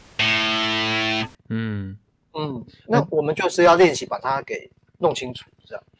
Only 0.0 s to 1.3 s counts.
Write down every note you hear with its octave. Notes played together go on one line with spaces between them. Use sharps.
A2